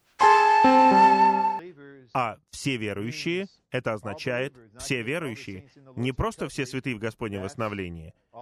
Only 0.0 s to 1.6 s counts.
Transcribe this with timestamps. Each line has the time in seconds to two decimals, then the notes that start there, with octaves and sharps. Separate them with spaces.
0.21 G#4 G#5 A5 C6
0.64 C4
0.91 G3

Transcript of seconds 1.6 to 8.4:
А все верующие, это означает все верующие, не просто все святые в Господнем восстановлении,